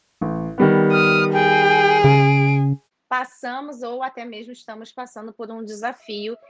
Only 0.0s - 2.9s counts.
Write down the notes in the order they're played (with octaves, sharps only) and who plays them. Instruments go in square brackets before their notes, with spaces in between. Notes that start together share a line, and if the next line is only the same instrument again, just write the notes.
[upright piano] A1
D#3 G3 B3
[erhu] D#6 [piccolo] F6
[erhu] G#4 [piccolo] G5
[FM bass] C#3 [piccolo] D7